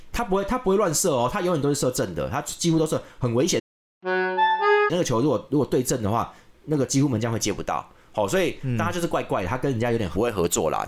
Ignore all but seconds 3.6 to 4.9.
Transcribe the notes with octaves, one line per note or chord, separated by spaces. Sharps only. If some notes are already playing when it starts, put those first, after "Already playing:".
F#3
A5
G#4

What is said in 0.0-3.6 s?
他不会，他不会乱射哦，他永远都是射正的，他几乎都是很危险。